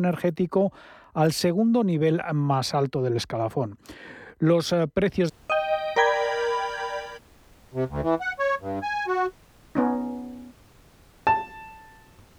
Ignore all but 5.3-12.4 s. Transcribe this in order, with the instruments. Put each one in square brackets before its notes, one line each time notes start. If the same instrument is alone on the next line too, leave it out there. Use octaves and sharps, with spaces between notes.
[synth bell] D#5 G5
A#4 D5 G5 B5 G6 G#6
[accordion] C3
D2
E3
F#5
C#5
G2
G#5
F#4
[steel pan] B3 C#4 D#4
[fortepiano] A5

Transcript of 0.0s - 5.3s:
energético al segundo nivel más alto del escalafón. Los eh, precios